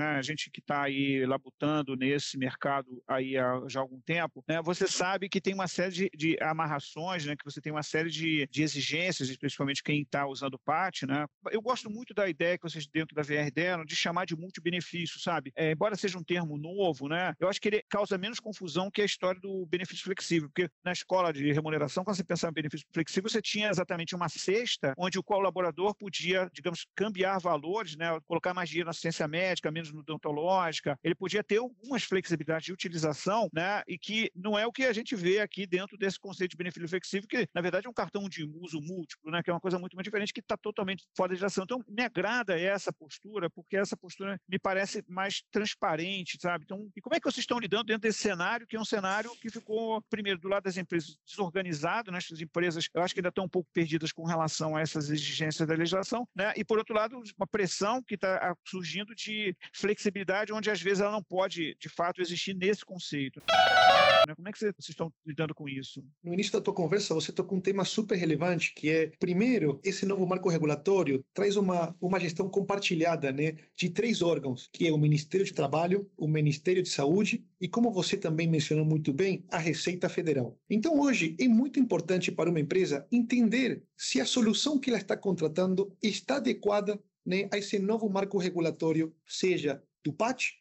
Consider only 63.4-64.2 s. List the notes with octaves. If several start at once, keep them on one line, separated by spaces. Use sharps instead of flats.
E5
F#5
F#5
E5
F#5
C#5
D5
E5